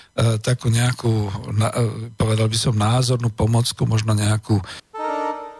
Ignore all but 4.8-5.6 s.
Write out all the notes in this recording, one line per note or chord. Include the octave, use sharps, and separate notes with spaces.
D4 D#4 A4 A#4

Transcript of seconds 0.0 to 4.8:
e, takú nejakú, na, e, povedal by som, názornú pomocku, možno nejakú